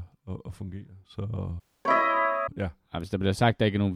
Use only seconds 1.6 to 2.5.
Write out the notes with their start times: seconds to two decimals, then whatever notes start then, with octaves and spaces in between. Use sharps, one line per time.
1.85 C#5
1.88 E4
1.90 D#5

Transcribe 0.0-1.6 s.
at, at fungere. Så